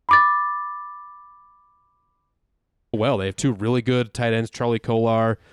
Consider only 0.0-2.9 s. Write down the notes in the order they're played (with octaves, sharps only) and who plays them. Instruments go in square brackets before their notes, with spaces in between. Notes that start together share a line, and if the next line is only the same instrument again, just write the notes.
[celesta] B5 D6 A6